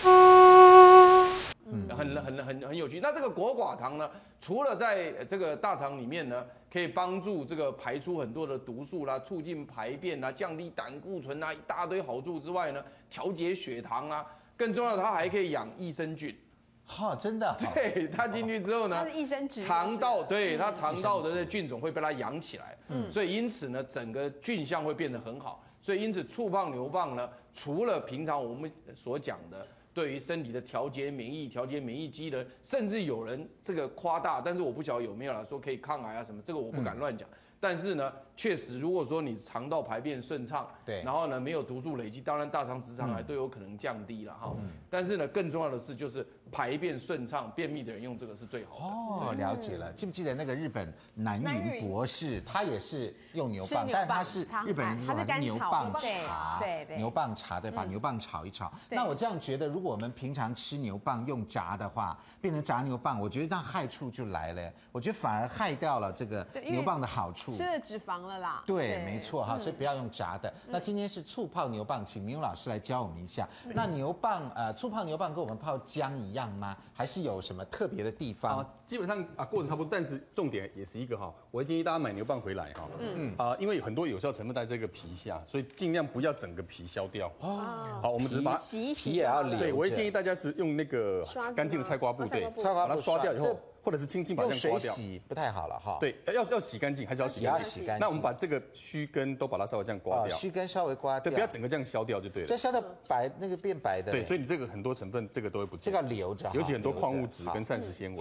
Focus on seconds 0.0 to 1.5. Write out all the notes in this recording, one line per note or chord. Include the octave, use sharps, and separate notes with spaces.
F#4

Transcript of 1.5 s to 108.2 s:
嗯，很很很很有趣。那这个果寡糖呢，除了在这个大肠里面呢，可以帮助这个排出很多的毒素啦，促进排便啦，降低胆固醇啊，一大堆好处之外呢，调节血糖啊，更重要的它还可以养益生菌。哈，真的？对，它进去之后呢，它是益生菌，肠道对它肠道的这菌种会被它养起来。嗯，所以因此呢，整个菌相会变得很好。所以因此，醋胖牛蒡呢，除了平常我们所讲的。对于身体的调节免疫、调节免疫机能，甚至有人这个夸大，但是我不晓得有没有啦，说可以抗癌啊什么，这个我不敢乱讲。嗯但是呢，确实，如果说你肠道排便顺畅，对，然后呢没有毒素累积，当然大肠、直肠癌都有可能降低了哈。嗯、但是呢，更重要的是就是排便顺畅，便秘的人用这个是最好的。哦，了解了。记不记得那个日本南云博士，他也是用牛蒡，但他是日本人用牛蒡茶，对对，牛蒡茶对，把牛蒡炒一炒。那我这样觉得，如果我们平常吃牛蒡用炸的话，变成炸牛蒡，我觉得那害处就来了。我觉得反而害掉了这个牛蒡的好处。吃了脂肪了啦，对，没错哈，所以不要用炸的。那今天是醋泡牛蒡，请明勇老师来教我们一下。那牛蒡呃，醋泡牛蒡跟我们泡姜一样吗？还是有什么特别的地方？基本上啊，过程差不多，但是重点也是一个哈，我会建议大家买牛蒡回来哈，嗯嗯啊，因为有很多有效成分在这个皮下，所以尽量不要整个皮削掉哦。好，我们只是把洗一洗也要留。对，我会建议大家是用那个干净的菜瓜布，对，把它刷掉以后。或者是轻轻把这样刮掉，洗不太好了哈。对，要要洗干净，还是要洗干净？洗干净。那我们把这个须根都把它稍微这样刮掉，须根稍微刮掉，对，不要整个这样削掉就对了。这削到白，那个变白的。对，所以你这个很多成分，这个都会不见。这个留着，尤其很多矿物质跟膳食纤维。